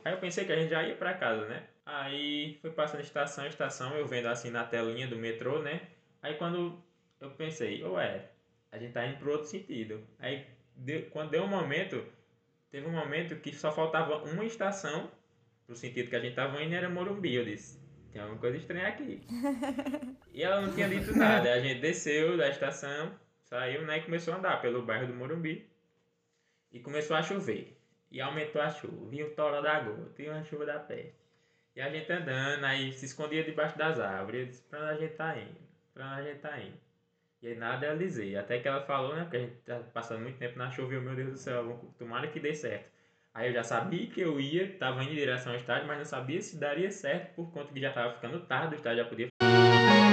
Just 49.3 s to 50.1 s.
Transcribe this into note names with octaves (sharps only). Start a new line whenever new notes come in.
A#2 F#4
A#4
G#3 C#5